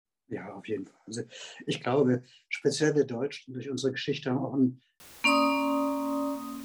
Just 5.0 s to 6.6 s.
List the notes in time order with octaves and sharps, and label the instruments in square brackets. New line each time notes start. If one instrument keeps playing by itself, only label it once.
[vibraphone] A#3 C#4 D5 C6 D#6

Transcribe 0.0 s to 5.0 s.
Ja, auf jeden Fall. Also ich glaube, speziell wir Deutschen durch unsere Geschichte haben auch ein